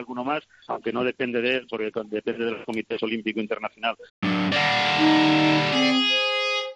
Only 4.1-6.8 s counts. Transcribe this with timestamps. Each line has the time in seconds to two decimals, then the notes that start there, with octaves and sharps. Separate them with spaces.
4.23 F#3 D4
4.52 G3 A#3 D5 F#5
4.99 D#4
5.73 C4 G#4
6.10 C5